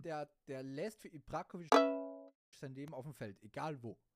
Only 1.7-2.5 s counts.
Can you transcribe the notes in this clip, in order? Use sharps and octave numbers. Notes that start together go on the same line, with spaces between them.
C#4 B4 E5